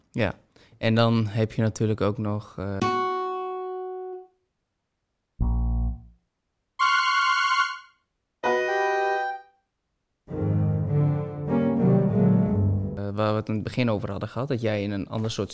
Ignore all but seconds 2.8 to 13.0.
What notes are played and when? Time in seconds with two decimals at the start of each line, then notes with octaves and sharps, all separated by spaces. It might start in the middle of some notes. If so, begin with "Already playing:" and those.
2.82 F#4
5.40 A#1
6.79 C6 C#6 F6 F#6
8.44 F#4 B4 D#5
8.68 G4 G5
10.30 F2 G#2 D#3
10.87 F2 D3
11.47 G3 A#3 C#4
11.76 C3 D#3 F#3 G3 A#3
12.11 A#2 D3 F#3 G#3 A3
12.46 G1 D2 G2